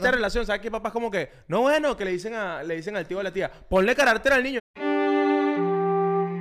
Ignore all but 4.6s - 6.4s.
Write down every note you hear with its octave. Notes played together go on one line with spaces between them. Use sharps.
D4 G4
F3 G4